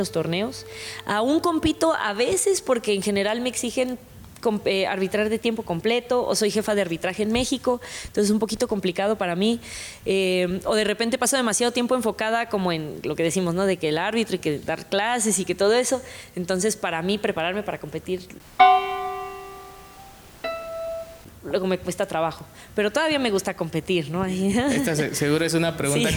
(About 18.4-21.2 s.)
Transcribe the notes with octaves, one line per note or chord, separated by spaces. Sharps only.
G4 F#5 C6 D6
E5